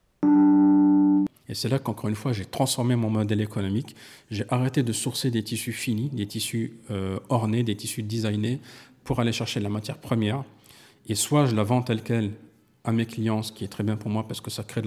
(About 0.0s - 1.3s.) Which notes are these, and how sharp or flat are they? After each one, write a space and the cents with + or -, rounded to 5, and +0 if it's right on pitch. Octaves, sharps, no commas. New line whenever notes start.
F#3 +40 D4 +0